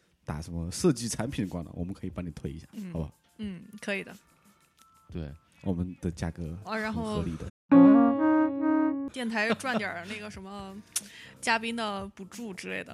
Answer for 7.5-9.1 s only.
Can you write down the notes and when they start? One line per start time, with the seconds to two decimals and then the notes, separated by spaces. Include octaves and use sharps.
7.72 F3 C#4
7.87 G#3
7.94 A#3
8.15 D#4
8.58 D#4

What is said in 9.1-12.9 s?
电台赚点儿那个什么嘉宾的补助之类的。